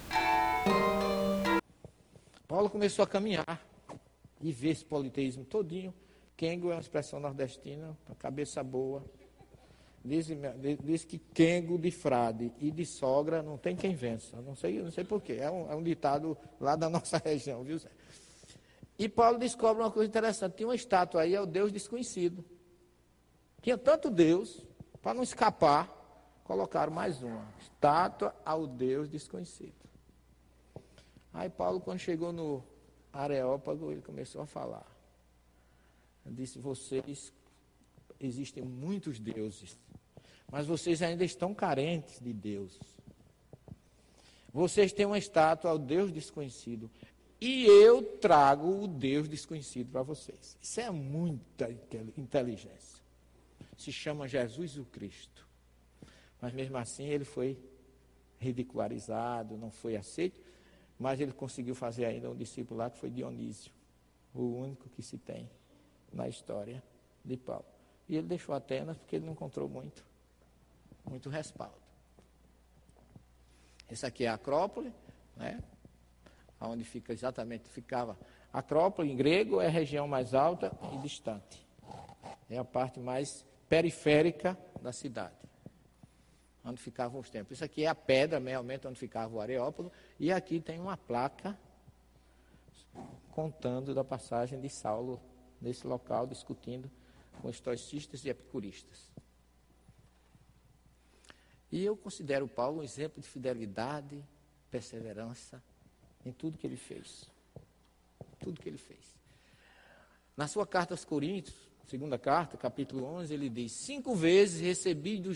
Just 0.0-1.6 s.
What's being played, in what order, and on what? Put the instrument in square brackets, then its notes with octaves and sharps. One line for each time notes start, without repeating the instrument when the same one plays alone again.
[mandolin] E4 F#4 A4
[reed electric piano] G3 A#4 [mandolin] D#5 C6
[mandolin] D5
E4 A#4